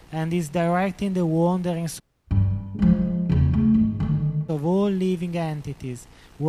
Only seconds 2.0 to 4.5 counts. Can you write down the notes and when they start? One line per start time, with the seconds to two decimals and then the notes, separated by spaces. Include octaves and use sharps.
2.31 G2
2.79 F3 G#3
3.29 E2 C#3
3.54 A3
3.74 G#1
4.00 D3 D#3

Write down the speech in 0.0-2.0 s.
and is directing the wanderings